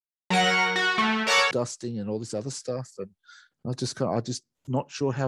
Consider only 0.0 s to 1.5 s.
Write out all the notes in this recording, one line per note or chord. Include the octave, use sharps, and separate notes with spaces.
F#3 A#4 F#5 A#6
F#4
A3
A#4 C#5 F#5 A5 D6 E6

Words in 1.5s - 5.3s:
dusting and all this other stuff, and I just kind of, I just not sure how